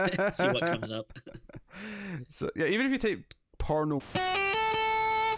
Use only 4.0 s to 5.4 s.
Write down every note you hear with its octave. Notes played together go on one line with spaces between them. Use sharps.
F#4
G4
A4
A4